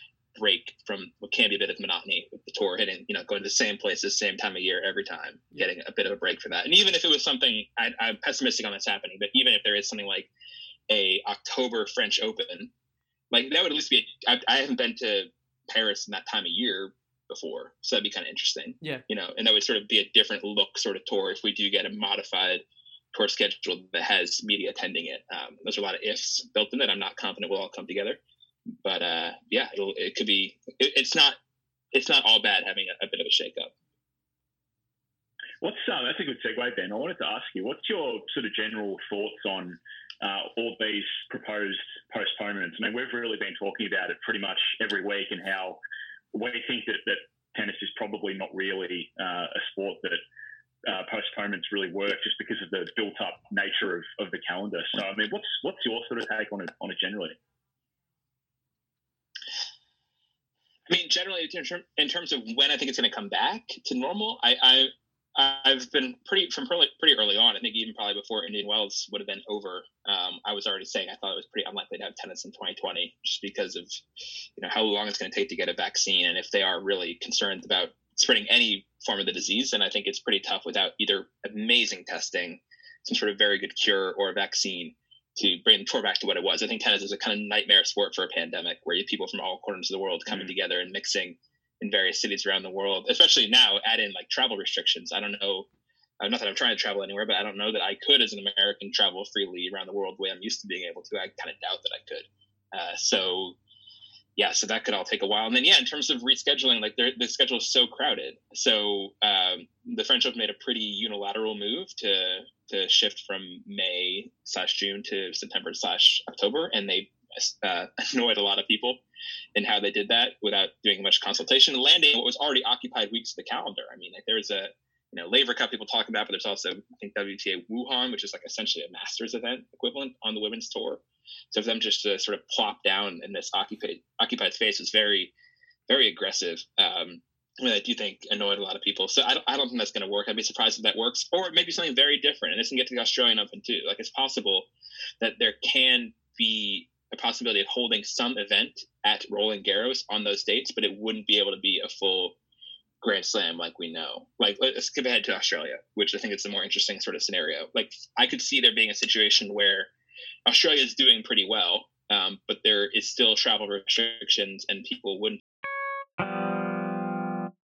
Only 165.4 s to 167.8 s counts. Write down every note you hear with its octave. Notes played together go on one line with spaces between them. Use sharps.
C#5
F3 G3 B3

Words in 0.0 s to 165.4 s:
break from what can be a bit of monotony with the tour hitting, you know, going to the same places, same time of year every time, getting a bit of a break for that. And even if it was something, I, I'm pessimistic on this happening, but even if there is something like a October French Open, like that would at least be. A, I, I haven't been to Paris in that time of year before. So that'd be kind of interesting. Yeah. You know, and that would sort of be a different look sort of tour if we do get a modified tour schedule that has media attending it. Um, there's a lot of ifs built in that I'm not confident we'll all come together, but uh, yeah, it'll, it could be. It, it's not. It's not all bad having a, a bit of a shakeup. What's uh, that's a good segue, Ben. I wanted to ask you, what's your sort of general thoughts on uh, all these proposed postponements? I mean, we've really been talking about it pretty much every week and how we think that, that tennis is probably not really uh, a sport that uh, postponements really work, just because of the built-up nature of, of the calendar. So, I mean, what's what's your sort of take on it on it generally? I mean, generally, in, terms of when I think it's going to come back to normal, I, I I've been pretty from pretty, pretty early on. I think even probably before Indian Wells would have been over. Um, I was already saying I thought it was pretty unlikely to have tennis in 2020, just because of you know how long it's going to take to get a vaccine, and if they are really concerned about spreading any form of the disease, then I think it's pretty tough without either amazing testing, some sort of very good cure, or a vaccine to bring the tour back to what it was. I think tennis is a kind of nightmare sport for a pandemic, where you have people from all corners of the world coming mm-hmm. together and mixing in various cities around the world, especially now, add in like travel restrictions. I don't know, uh, not that I'm trying to travel anywhere, but I don't know that I could, as an American, travel freely around the world the way I'm used to being able to. I kind of doubt that I could. Uh, so, yeah, so that could all take a while. And then, yeah, in terms of rescheduling, like the schedule is so crowded. So um, the French have made a pretty unilateral move to to shift from May slash June to September slash October, and they uh, annoyed a lot of people in how they did that without doing much consultation, landing what was already occupied weeks of the calendar. I mean, like there's a you know Laver Cup people talking about, but there's also I think WTA Wuhan, which is like essentially a Masters event equivalent on the women's tour. So for them just to sort of plop down in this occupied occupied space was very very aggressive. Um, I, mean, I do think annoyed a lot of people. So I don't, I don't think that's going to work. I'd be surprised if that works, or maybe something very different. And this can get to the Australian Open too. Like it's possible that there can be a possibility of holding some event at Roland Garros on those dates, but it wouldn't be able to be a full Grand Slam like we know. Like let's skip ahead to Australia, which I think is a more interesting sort of scenario. Like I could see there being a situation where Australia is doing pretty well, um, but there is still travel restrictions and people wouldn't